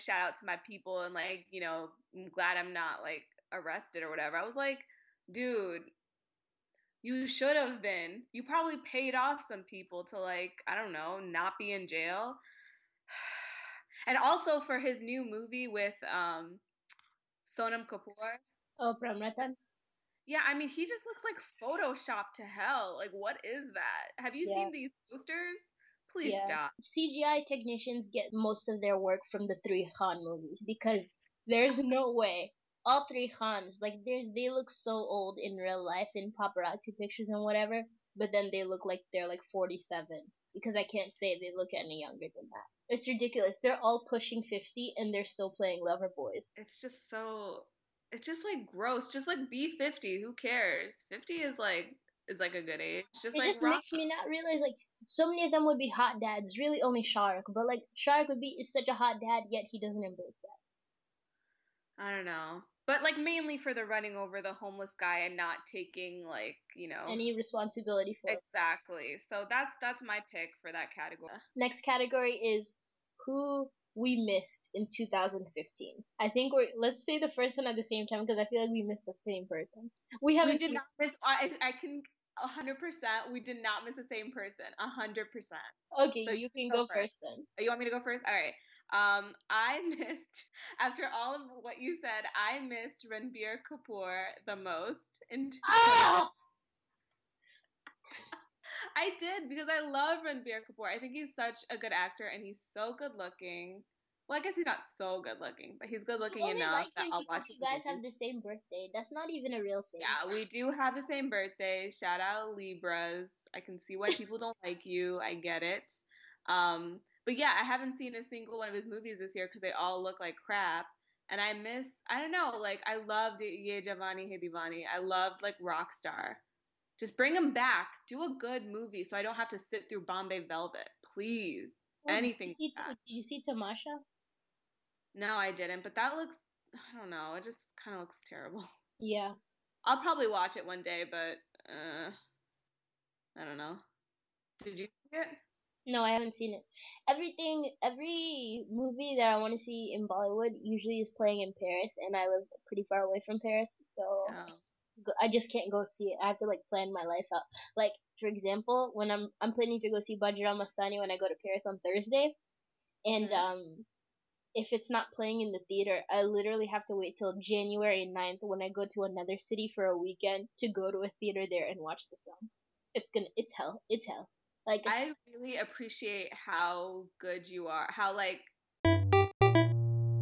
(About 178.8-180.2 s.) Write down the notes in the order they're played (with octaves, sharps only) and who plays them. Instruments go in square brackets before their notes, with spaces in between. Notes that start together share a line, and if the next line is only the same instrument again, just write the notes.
[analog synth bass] G2 [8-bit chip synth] E4
[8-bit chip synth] G4
[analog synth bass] A#2 [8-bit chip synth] G4
[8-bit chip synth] E4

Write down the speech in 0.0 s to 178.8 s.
shout out to my people and like, you know, I'm glad I'm not like arrested or whatever. I was like, dude, you should have been. You probably paid off some people to like, I don't know, not be in jail. And also for his new movie with um Sonam Kapoor. Oh, Prem Ratan. Yeah, I mean, he just looks like Photoshop to hell. Like, what is that? Have you yeah. seen these posters? Please yeah. stop. CGI technicians get most of their work from the three Khan movies because there's no way all three Khans like there's they look so old in real life in paparazzi pictures and whatever, but then they look like they're like 47 because I can't say they look any younger than that. It's ridiculous. They're all pushing 50 and they're still playing lover boys. It's just so it's just like gross. Just like be 50. Who cares? 50 is like is like a good age. Just it like just rock- makes me not realize like so many of them would be hot dads. Really, only Shark, but like Shark would be is such a hot dad, yet he doesn't embrace that. I don't know, but like mainly for the running over the homeless guy and not taking like you know any responsibility for exactly. It. So that's that's my pick for that category. Next category is who we missed in 2015. I think we're let's say the first one at the same time because I feel like we missed the same person. We haven't. We did not miss. I, I can hundred percent. We did not miss the same person. hundred percent. Okay, so you can go, go first. then. Oh, you want me to go first? All right. Um, I missed after all of what you said. I missed Ranbir Kapoor the most. In oh! I did because I love Ranbir Kapoor. I think he's such a good actor and he's so good looking. Well, I guess he's not so good looking, but he's good looking enough that I'll watch. You guys movies. have the same birthday. That's not even a real thing. Yeah, we do have the same birthday. Shout out Libras. I can see why people don't like you. I get it. Um, but yeah, I haven't seen a single one of his movies this year because they all look like crap. And I miss, I don't know, like I loved Ye Jawani Hai Diwani. I loved like Rockstar. Just bring him back. Do a good movie so I don't have to sit through Bombay Velvet. Please. Well, Anything. Did you, see, did you see Tamasha? No, I didn't. But that looks, I don't know. It just kind of looks terrible. Yeah. I'll probably watch it one day, but uh, I don't know. Did you see it? No, I haven't seen it. Everything, every movie that I want to see in Bollywood usually is playing in Paris, and I live pretty far away from Paris, so Oh. I just can't go see it. I have to like plan my life out. Like for example, when I'm I'm planning to go see Bajirao Mastani when I go to Paris on Thursday, and Mhm. um, if it's not playing in the theater, I literally have to wait till January 9th when I go to another city for a weekend to go to a theater there and watch the film. It's gonna, it's hell, it's hell. Like I really appreciate how good you are, how like